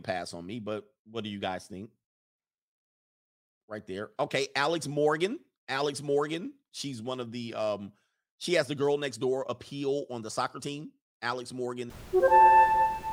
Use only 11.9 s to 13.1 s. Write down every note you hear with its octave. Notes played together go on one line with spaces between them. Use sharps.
F#4
C5
A5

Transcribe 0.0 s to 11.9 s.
pass on me. But what do you guys think? Right there. Okay, Alex Morgan. Alex Morgan. She's one of the um. She has the girl next door appeal on the soccer team. Alex Morgan